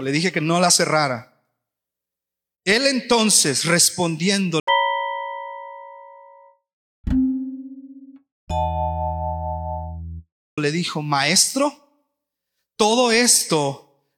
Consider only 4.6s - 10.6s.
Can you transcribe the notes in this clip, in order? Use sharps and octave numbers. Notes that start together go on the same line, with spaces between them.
C#5 A#5 B5 B6 G7
C4 C#4
E2 D#5 F#5 A5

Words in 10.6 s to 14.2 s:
le dijo, Maestro, todo esto